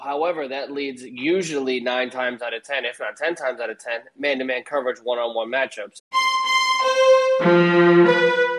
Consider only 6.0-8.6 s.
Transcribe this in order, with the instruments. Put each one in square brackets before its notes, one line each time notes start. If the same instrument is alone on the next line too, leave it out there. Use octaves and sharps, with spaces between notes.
[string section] C6
C6
C5
F3
B4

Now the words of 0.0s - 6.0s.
However, that leads usually nine times out of 10, if not 10 times out of 10, man to man coverage, one on one matchups.